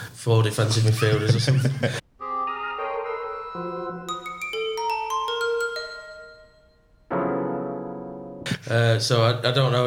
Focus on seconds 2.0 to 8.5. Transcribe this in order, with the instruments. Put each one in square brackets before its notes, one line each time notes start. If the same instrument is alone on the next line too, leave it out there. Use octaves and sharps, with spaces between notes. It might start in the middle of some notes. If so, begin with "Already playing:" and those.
[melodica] C4 G4 G#4
[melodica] G#4 [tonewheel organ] A#5 D#6 F6
[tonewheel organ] A4 A#4 C6 [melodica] C#5 D#5 G5
[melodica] B4 E6
[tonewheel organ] F3 F#4 C5
[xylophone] D#6
C#7
D7
A4
A#5
A5
C6
A#4
F6
F6
D#5
[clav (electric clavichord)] C#3 F3 F#3 B3 E4 A4